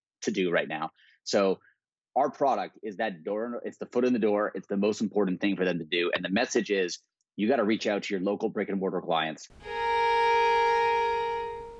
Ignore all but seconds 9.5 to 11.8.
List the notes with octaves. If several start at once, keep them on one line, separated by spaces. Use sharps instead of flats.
G#4 A#4